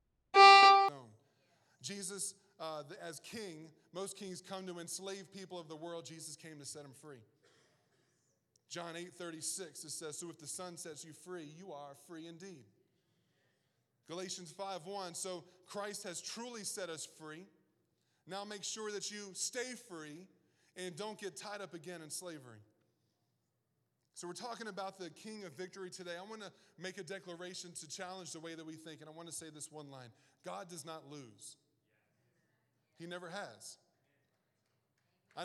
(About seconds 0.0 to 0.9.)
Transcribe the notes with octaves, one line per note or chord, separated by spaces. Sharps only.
G4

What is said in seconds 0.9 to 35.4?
own. Jesus uh, as king, most kings come to enslave people of the world. Jesus came to set them free. John 8 36, it says, So if the Son sets you free, you are free indeed. Galatians 5 1, so Christ has truly set us free. Now make sure that you stay free and don't get tied up again in slavery. So, we're talking about the King of Victory today. I want to make a declaration to challenge the way that we think, and I want to say this one line God does not lose, He never has. I